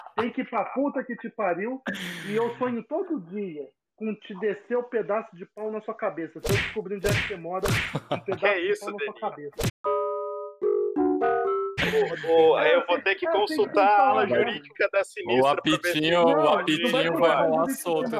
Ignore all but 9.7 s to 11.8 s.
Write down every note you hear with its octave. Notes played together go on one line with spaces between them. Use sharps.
G#4 D5 B5 D#6
F#4 G#4 A#4
D4 F4 F#4 F#5
G4 A#4 F5 F#5 D#6 F#6
G4 E6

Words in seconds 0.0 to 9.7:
tem que ir pra puta que te pariu, e eu sonho todo dia com te descer o pedaço de pau na sua cabeça. Se eu descobrir onde é que você mora, um pedaço Que de isso, pau na sua cabeça.